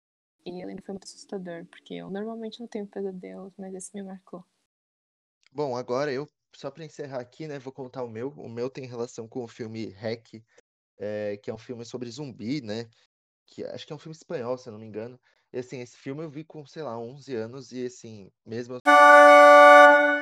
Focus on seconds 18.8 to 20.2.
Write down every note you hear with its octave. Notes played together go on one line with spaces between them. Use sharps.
D4 F#5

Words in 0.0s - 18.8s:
E eu lembro que foi muito assustador, porque eu normalmente não tenho pesadelos, mas esse me marcou. Bom, agora eu, só para encerrar aqui, né, vou contar o meu. O meu tem relação com o filme Hack, é, que é um filme sobre zumbi, né? Que acho que é um filme espanhol, se eu não me engano. E assim, esse filme eu vi com, sei lá, 11 anos e assim, mesmo eu